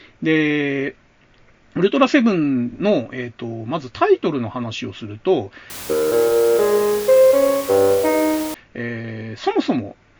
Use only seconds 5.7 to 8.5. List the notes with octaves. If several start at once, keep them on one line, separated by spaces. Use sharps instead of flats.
D#2
A#2
G#3
C5
C#4
G2
D#4